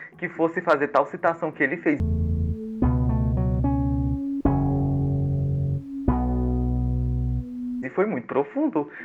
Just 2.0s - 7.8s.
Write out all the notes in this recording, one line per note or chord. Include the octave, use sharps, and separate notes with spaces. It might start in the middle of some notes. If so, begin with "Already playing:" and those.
Already playing: F#1 E2 C#3 A3
C#2 B2 B3
A3
F#3
C#4
F#1 E2 C#3 C#4
B1 B2 B3